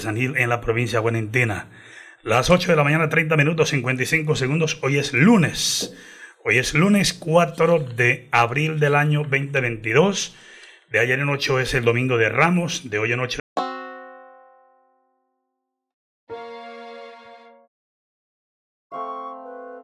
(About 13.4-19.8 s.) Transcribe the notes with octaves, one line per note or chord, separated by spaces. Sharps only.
C4 F#4
A#3 A#4 C#5 F5
A3 C4 F5 C#6
B4